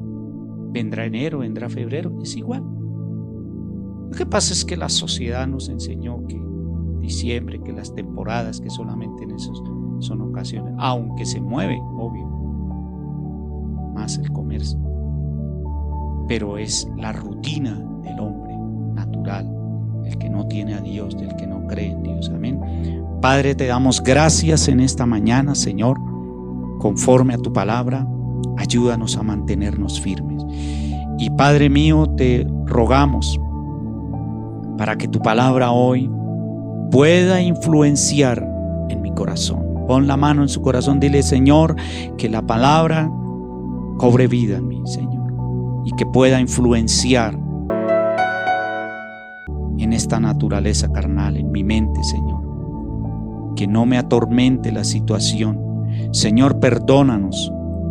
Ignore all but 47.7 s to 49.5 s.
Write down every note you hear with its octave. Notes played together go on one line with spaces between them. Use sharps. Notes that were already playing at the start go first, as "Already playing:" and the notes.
Already playing: A2 F#3 A3
E5
F#5
F#5